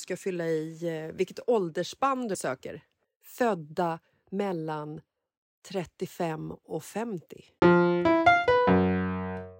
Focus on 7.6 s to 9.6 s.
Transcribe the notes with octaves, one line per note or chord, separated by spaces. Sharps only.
F3
E4
F5
B4
F#2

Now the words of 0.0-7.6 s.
ska fylla i eh, vilket åldersspann du söker. Födda mellan 35 och 50.